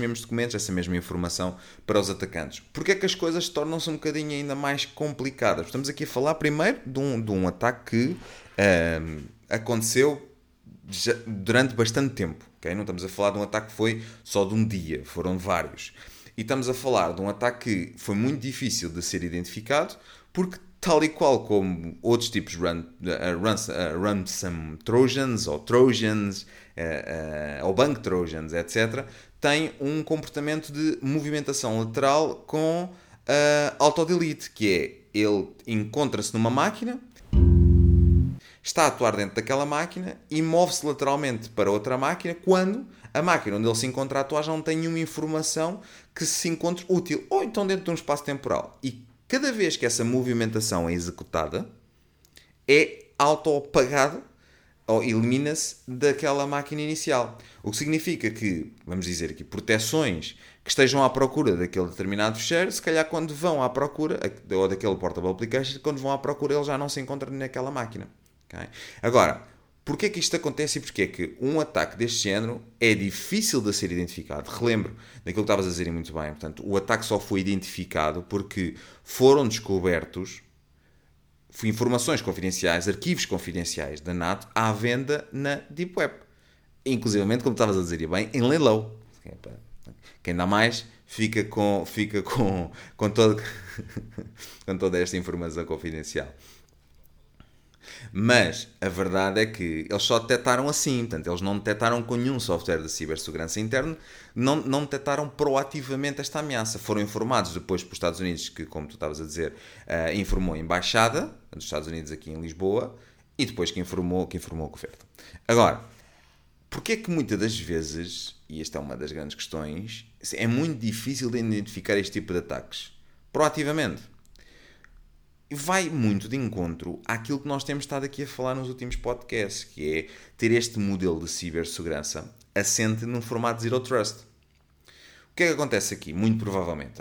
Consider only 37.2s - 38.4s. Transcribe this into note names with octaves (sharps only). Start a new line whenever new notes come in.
C2 F2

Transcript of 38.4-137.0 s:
está a atuar dentro daquela máquina e move-se lateralmente para outra máquina quando a máquina onde ele se encontra a atuar já não tem nenhuma informação que se encontre útil, ou então dentro de um espaço temporal. E cada vez que essa movimentação é executada, é auto-apagado ou elimina-se daquela máquina inicial. O que significa que, vamos dizer aqui, proteções que estejam à procura daquele determinado fecheiro, se calhar quando vão à procura, ou daquele portable application, quando vão à procura ele já não se encontra naquela máquina. Okay? Agora, Porquê que isto acontece e porquê que um ataque deste género é difícil de ser identificado? Relembro daquilo que estavas a dizer muito bem. Portanto, o ataque só foi identificado porque foram descobertos informações confidenciais, arquivos confidenciais da NATO à venda na Deep Web. Inclusive, como estavas a dizer bem, em leilão. Quem dá mais fica com, fica com, com, todo, com toda esta informação confidencial. Mas a verdade é que eles só detectaram assim, portanto, eles não detectaram com nenhum software de cibersegurança interno, não, não detectaram proativamente esta ameaça. Foram informados depois pelos Estados Unidos, que, como tu estavas a dizer, uh, informou a embaixada dos Estados Unidos aqui em Lisboa, e depois que informou, que informou o governo. Agora, porque é que muitas das vezes, e esta é uma das grandes questões, é muito difícil de identificar este tipo de ataques proativamente? Vai muito de encontro àquilo que nós temos estado aqui a falar nos últimos podcasts, que é ter este modelo de cibersegurança assente num formato Zero Trust. O que é que acontece aqui? Muito provavelmente.